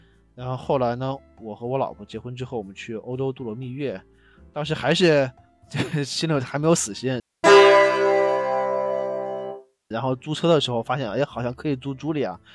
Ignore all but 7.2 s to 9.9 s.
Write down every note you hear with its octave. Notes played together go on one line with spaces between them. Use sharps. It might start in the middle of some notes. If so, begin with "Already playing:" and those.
C3 G3 E4